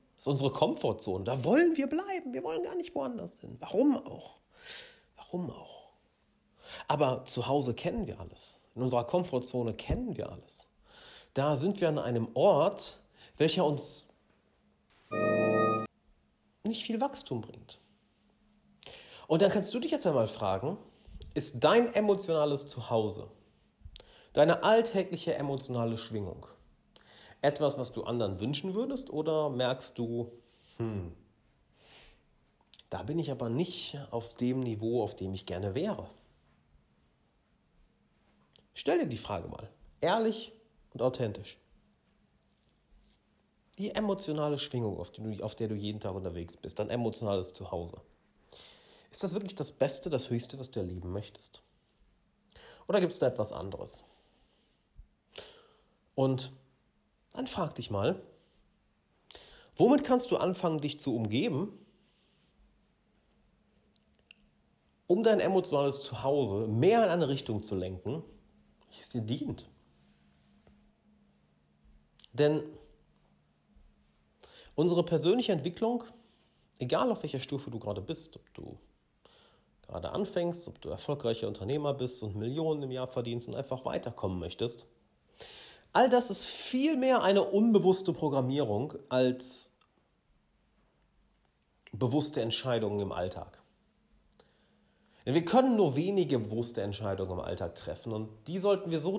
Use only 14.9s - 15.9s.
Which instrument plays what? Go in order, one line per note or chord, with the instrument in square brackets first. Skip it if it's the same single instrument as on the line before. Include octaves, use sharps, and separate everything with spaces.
[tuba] G1 [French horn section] A2 [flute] D#5 [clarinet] D#6